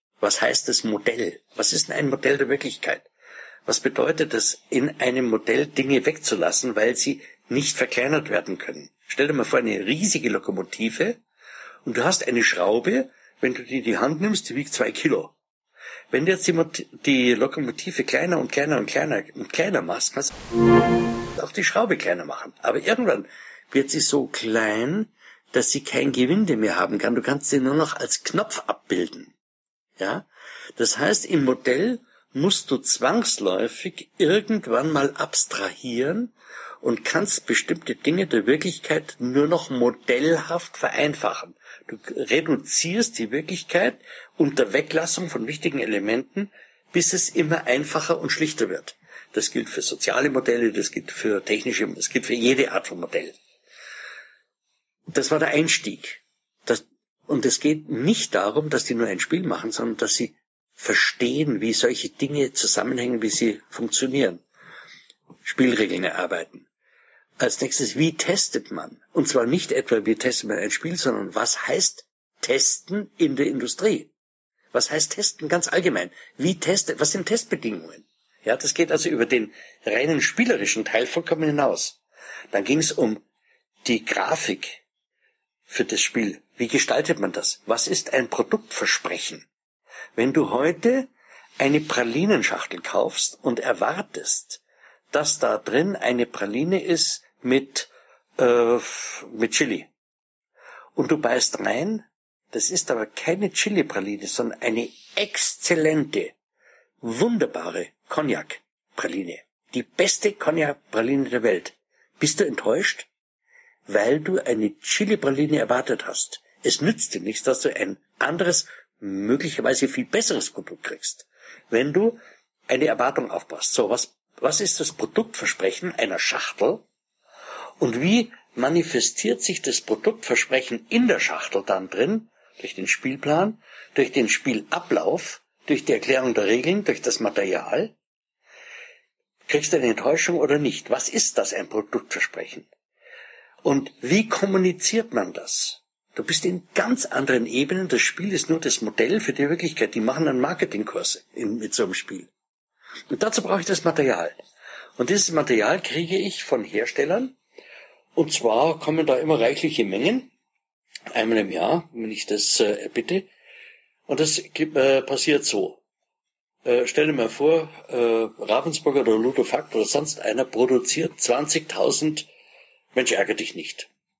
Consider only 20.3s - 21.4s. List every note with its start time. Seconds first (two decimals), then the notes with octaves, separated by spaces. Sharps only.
20.51 E2 C#3 F3 A#3 F4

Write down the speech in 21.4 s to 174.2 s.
du auch die Schraube kleiner machen. Aber irgendwann wird sie so klein, dass sie kein Gewinde mehr haben kann. Du kannst sie nur noch als Knopf abbilden. Ja? Das heißt, im Modell musst du zwangsläufig irgendwann mal abstrahieren und kannst bestimmte Dinge der Wirklichkeit nur noch modellhaft vereinfachen. Du reduzierst die Wirklichkeit unter Weglassung von wichtigen Elementen, bis es immer einfacher und schlichter wird. Das gilt für soziale Modelle, das gilt für technische, das gilt für jede Art von Modell. Das war der Einstieg. Das, und es geht nicht darum, dass die nur ein Spiel machen, sondern dass sie verstehen, wie solche Dinge zusammenhängen, wie sie funktionieren. Spielregeln erarbeiten. Als nächstes, wie testet man? Und zwar nicht etwa, wie testet man ein Spiel, sondern was heißt testen in der Industrie? Was heißt testen ganz allgemein? Wie testet, was sind Testbedingungen? Ja, das geht also über den reinen spielerischen Teil vollkommen hinaus. Dann ging es um die Grafik für das Spiel. Wie gestaltet man das? Was ist ein Produktversprechen? Wenn du heute eine Pralinenschachtel kaufst und erwartest, dass da drin eine Praline ist mit, äh, mit Chili, und du beißt rein, das ist aber keine Chili-Praline, sondern eine exzellente, wunderbare Cognac-Praline. Die beste Cognac-Praline der Welt. Bist du enttäuscht? Weil du eine Chili-Praline erwartet hast. Es nützt dir nichts, dass du ein anderes, möglicherweise viel besseres Produkt kriegst. Wenn du eine Erwartung aufpasst. So, was, was ist das Produktversprechen einer Schachtel? Und wie manifestiert sich das Produktversprechen in der Schachtel dann drin? Durch den Spielplan, durch den Spielablauf, durch die Erklärung der Regeln, durch das Material. Kriegst du eine Enttäuschung oder nicht? Was ist das, ein Produktversprechen? Und wie kommuniziert man das? Du bist in ganz anderen Ebenen. Das Spiel ist nur das Modell für die Wirklichkeit. Die machen einen Marketingkurs in, mit so einem Spiel. Und dazu brauche ich das Material. Und dieses Material kriege ich von Herstellern. Und zwar kommen da immer reichliche Mengen. Einmal im Jahr, wenn ich das äh, bitte. Und das äh, passiert so. Äh, stell dir mal vor, äh, Ravensburger oder Ludo Fakt oder sonst einer produziert 20.000 Mensch, ärgere dich nicht.